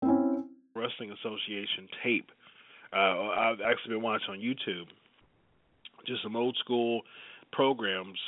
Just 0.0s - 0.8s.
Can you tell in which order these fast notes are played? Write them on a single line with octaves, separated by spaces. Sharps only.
C4 E4 C#4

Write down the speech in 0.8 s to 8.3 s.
Wrestling Association tape. Uh, I've actually been watching on YouTube just some old school programs